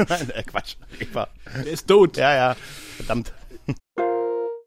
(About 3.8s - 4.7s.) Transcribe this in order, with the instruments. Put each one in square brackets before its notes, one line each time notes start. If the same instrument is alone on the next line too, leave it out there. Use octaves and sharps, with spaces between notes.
[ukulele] F4 C5 F5 [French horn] A#4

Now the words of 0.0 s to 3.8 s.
Nein, äh, Quatsch, Refa. Der ist tot. Ja, ja, verdammt.